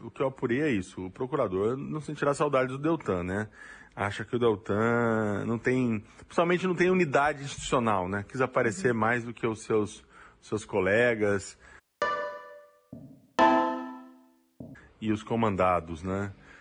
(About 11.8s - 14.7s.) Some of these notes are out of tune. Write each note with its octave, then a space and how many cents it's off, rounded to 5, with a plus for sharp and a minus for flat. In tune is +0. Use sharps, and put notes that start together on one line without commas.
B4 +10 D5 +0
C4 -30 E4 +0 A5 +0